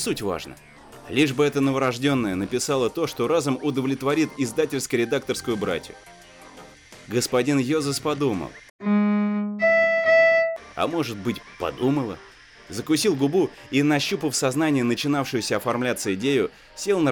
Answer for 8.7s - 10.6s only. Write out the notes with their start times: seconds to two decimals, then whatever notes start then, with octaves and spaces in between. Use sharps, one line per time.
8.81 G#3
9.61 E5
10.05 E5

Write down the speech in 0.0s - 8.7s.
суть важно. Лишь бы эта новорожденная написала то, что разом удовлетворит издательско-редакторскую братью. Господин Йозес подумал,